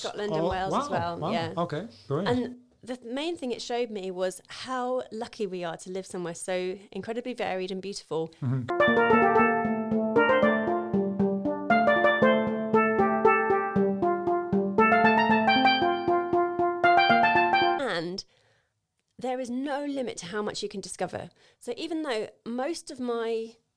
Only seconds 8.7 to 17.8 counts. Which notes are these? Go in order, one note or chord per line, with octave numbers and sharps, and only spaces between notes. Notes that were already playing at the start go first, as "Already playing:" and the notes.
Already playing: F4
D5
A#3
A#4
A#3 A4
G4
A#3 A4
A3
A3
D4 A#4
C5
A3 D5
F4
G3
G3
D4
A3 F5
D5
F4
D5
A3 C5
A3
A3 A4
A3 G4
G4 A4
G4
G3
F4
F4
G3
A3 A4
F5
A3 A5
A#5
A3 A5
G5
C4
G5
F4
F4
F4
F4
F4 F5
G5
A#3 F5
A5
F4 A5
G5
F4